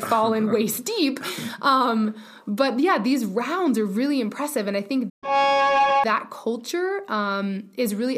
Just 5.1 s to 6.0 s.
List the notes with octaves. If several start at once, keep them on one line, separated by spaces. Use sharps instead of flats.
C#5 G#5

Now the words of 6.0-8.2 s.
that culture um is really